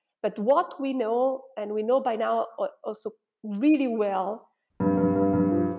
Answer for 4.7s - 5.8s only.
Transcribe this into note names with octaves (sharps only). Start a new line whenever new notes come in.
G2
G2
G2
G2
F3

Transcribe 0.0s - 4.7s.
But what we know, and we know by now also really well,